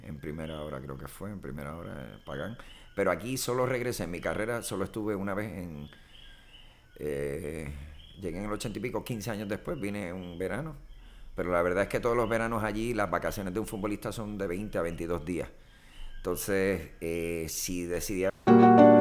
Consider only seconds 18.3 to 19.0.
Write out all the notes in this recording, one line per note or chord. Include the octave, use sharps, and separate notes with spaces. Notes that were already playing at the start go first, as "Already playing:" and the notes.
A#2 G3 A#3 F#4 F#5
F#4 F#5
D4 D5